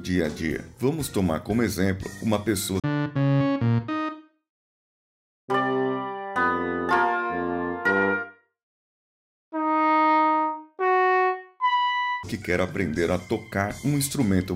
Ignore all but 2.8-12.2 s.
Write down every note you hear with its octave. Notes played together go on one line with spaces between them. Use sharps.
D3
C#3
C#4
A#2
D#4
C3 G3 D5
F2 B3
A#3 F4 A5
F2
G2 A#4
D#4
F#4
B5